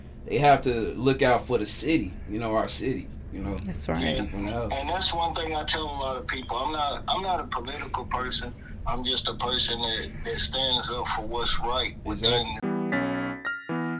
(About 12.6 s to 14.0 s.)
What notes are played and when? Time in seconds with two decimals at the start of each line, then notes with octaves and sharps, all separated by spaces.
12.62 E3 G3 B3
12.92 B1 C#4 A6 B6
13.45 F6 A#6
13.69 E3 B3